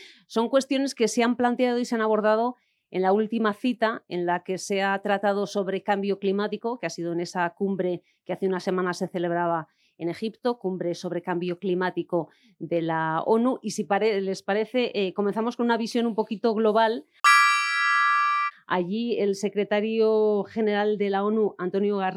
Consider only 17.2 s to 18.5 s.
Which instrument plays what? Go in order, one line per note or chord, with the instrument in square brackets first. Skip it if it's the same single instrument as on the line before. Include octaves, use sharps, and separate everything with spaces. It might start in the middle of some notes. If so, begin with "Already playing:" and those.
[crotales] D6 E6 F6 G#6 B6 D7